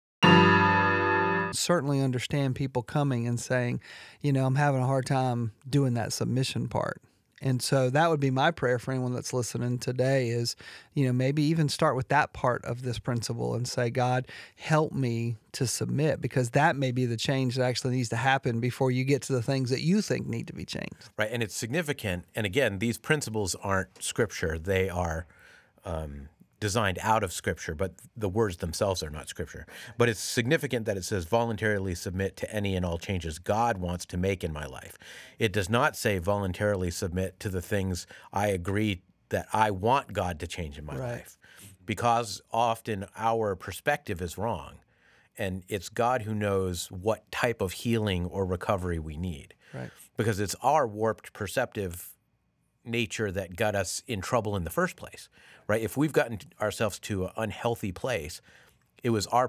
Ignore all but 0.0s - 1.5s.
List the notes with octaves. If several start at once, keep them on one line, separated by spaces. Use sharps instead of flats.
G2 F3 B5 F7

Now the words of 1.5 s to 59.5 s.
certainly understand people coming and saying, you know, I'm having a hard time doing that submission part. And so that would be my prayer for anyone that's listening today is, you know, maybe even start with that part of this principle and say, God, help me to submit because that may be the change that actually needs to happen before you get to the things that you think need to be changed. Right. And it's significant. And again, these principles aren't scripture, they are. Um, designed out of scripture, but the words themselves are not scripture. But it's significant that it says voluntarily submit to any and all changes God wants to make in my life. It does not say voluntarily submit to the things I agree that I want God to change in my right. life. Because often our perspective is wrong. And it's God who knows what type of healing or recovery we need. Right. Because it's our warped perceptive nature that got us in trouble in the first place, right? If we've gotten ourselves to an unhealthy place, it was our